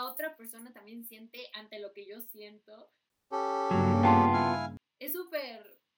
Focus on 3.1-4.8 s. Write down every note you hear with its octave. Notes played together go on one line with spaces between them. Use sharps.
C#4 G4 A4
G2 C#3 F#3 A#3
B3 F4 G5 A5 C6
E4 F5 G#5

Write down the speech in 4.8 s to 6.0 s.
es súper